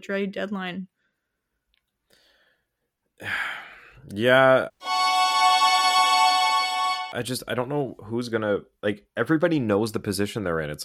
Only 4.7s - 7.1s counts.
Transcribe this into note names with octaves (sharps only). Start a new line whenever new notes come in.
F#5 A5 C#6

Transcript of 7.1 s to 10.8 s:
I just I don't know who's gonna like. Everybody knows the position they're in. It's